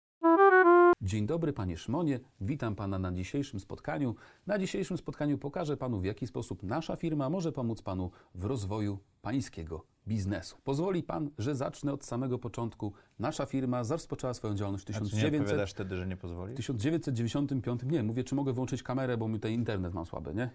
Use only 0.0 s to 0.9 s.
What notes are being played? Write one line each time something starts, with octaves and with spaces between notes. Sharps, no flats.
E4
G4
F#4
F4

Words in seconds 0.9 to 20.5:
Dzień dobry, panie Szmonie, witam pana na dzisiejszym spotkaniu. Na dzisiejszym spotkaniu pokażę panu, w jaki sposób nasza firma może pomóc panu w rozwoju pańskiego biznesu. Pozwoli pan, że zacznę od samego początku. Nasza firma rozpoczęła swoją działalność w A czy nie 1900... odpowiadasz wtedy, że nie pozwoli? W 1995, nie, mówię, czy mogę włączyć kamerę, bo mi tutaj internet mam słaby, nie?